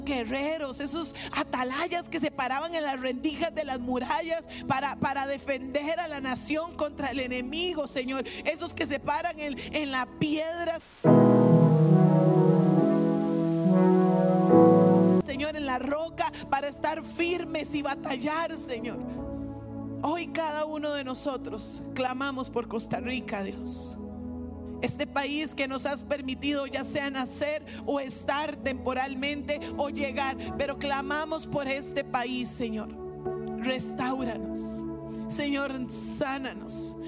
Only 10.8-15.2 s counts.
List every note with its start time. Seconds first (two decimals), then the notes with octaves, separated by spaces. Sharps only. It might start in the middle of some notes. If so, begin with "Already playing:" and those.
11.04 B2 D#3 G#3 B3 E4 B4
11.47 E3
11.87 F#3
11.91 E3
12.20 F#3
12.48 E3
12.77 E3 G#3 C#4 F#4
13.64 F#3
14.49 A2 E3 B3 F#4